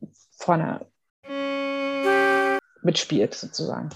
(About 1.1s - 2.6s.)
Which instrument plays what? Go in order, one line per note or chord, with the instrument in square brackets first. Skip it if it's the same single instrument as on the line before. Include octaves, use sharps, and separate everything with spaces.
[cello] C#4
[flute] G4